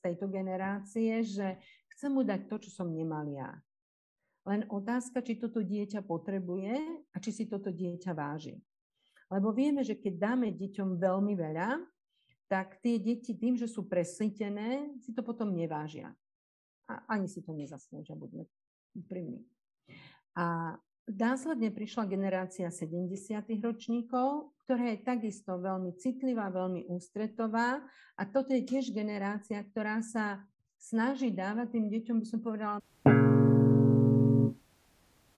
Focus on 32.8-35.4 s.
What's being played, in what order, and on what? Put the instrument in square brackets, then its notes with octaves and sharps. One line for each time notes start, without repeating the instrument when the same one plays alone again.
[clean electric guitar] A#2 C#3